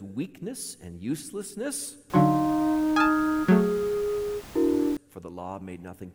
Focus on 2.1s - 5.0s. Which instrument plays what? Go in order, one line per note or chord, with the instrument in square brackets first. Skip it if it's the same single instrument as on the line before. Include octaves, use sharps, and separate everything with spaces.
[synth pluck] D3 F#3 [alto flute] D#4 [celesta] F5 C6
[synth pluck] G#5 A5 [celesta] D#6 F6 G#6
[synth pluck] F#3 A3 [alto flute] G#4
[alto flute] D4 [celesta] E4 F#4 A#4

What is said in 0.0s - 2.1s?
weakness and uselessness,